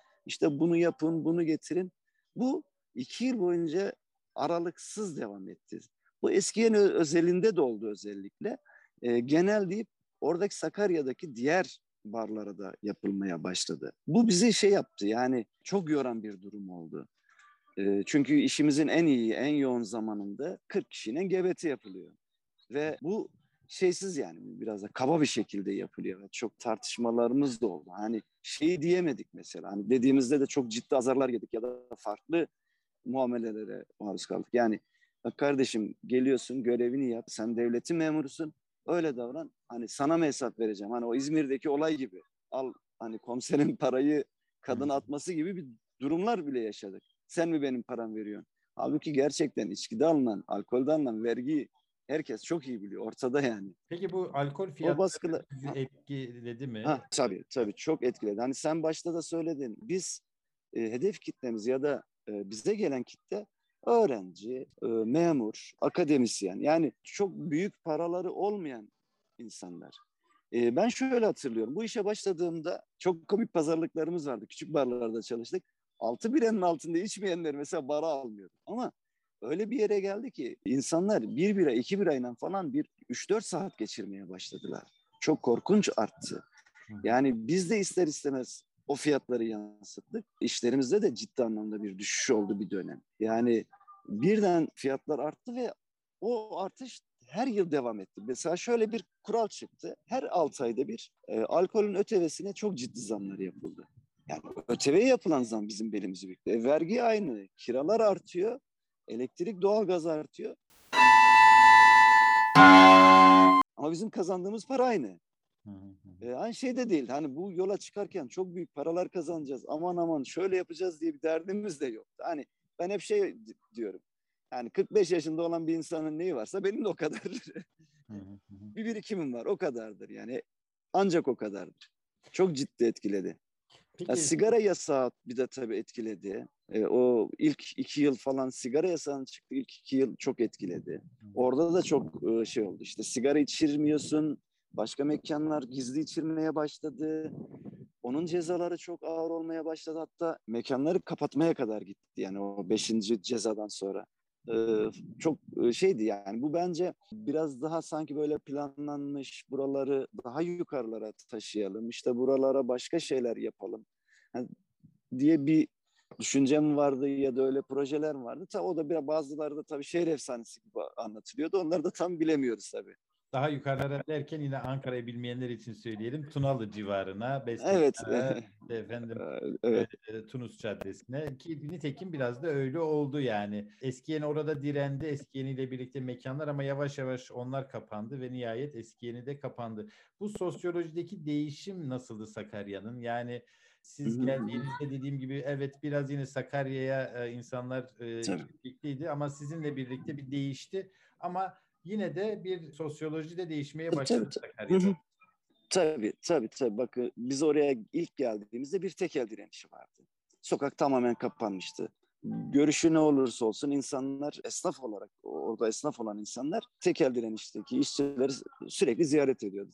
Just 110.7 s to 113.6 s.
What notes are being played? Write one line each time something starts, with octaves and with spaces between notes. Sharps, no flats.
A5 B5
F#2 C6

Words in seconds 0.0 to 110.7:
İşte bunu yapın, bunu getirin. Bu iki yıl boyunca aralıksız devam etti. Bu eskiyen özelinde de oldu özellikle. E, genel deyip oradaki Sakarya'daki diğer barlara da yapılmaya başladı. Bu bizi şey yaptı yani çok yoran bir durum oldu. E, çünkü işimizin en iyi, en yoğun zamanında 40 kişinin GBT yapılıyor. Ve bu şeysiz yani biraz da kaba bir şekilde yapılıyor. Çok tartışmalarımız da oldu. Hani şeyi diyemedik mesela. Hani dediğimizde de çok ciddi azarlar yedik ya da farklı muamelelere maruz kaldık. Yani kardeşim geliyorsun görevini yap. Sen devletin memurusun. Öyle davran. Hani sana mı hesap vereceğim? Hani o İzmir'deki olay gibi. Al hani komiserin parayı kadın atması gibi bir durumlar bile yaşadık. Sen mi benim param veriyorsun? Halbuki gerçekten içkide alınan, alkolde alınan vergi herkes çok iyi biliyor. Ortada yani. Peki bu alkol fiyatları baskıda... sizi etkiledi mi? Ha, tabii tabii çok etkiledi. Hani sen başta da söyledin. Biz e, hedef kitlemiz ya da e, bize gelen kitle öğrenci, e, memur, akademisyen yani çok büyük paraları olmayan insanlar. E, ben şöyle hatırlıyorum. Bu işe başladığımda çok komik pazarlıklarımız vardı. Küçük barlarda çalıştık. Altı birenin altında içmeyenler mesela bara almıyordu. Ama öyle bir yere geldi ki insanlar bir bira, iki birayla falan bir üç dört saat geçirmeye başladılar. Çok korkunç arttı. Yani biz de ister istemez o fiyatları yansıttık. İşlerimizde de ciddi anlamda bir düşüş oldu bir dönem. Yani birden fiyatlar arttı ve o artış her yıl devam etti. Mesela şöyle bir kural çıktı. Her 6 ayda bir e, alkolün ötevesine çok ciddi zamlar yapıldı. Yani öteveye yapılan zam bizim belimizi büktü. E, vergi aynı, kiralar artıyor, elektrik, doğalgaz artıyor.